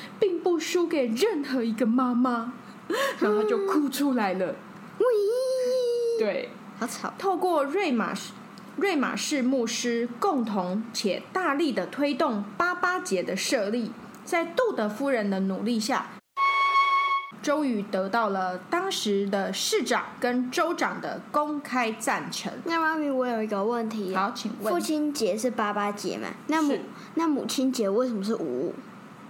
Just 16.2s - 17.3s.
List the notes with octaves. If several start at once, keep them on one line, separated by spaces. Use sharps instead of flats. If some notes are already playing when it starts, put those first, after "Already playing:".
C#6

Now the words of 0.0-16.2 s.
并不输给任何一个妈妈，然后就哭出来了。喂，对，好吵。透过瑞玛瑞玛士牧师共同且大力的推动八八节的设立，在杜德夫人的努力下。